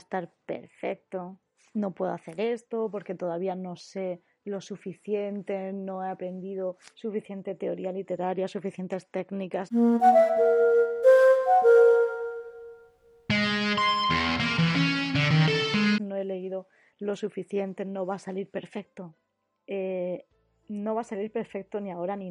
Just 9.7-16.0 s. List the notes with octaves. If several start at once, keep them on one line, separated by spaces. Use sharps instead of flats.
A#3
F#5
E5
A#4
C5
F#5
A#4
G#3
C6
E2
A#3
E3
C#4
D3
D#3
A4
G#3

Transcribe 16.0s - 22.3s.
no he leído lo suficiente, no va a salir perfecto. Eh, no va a salir perfecto ni ahora ni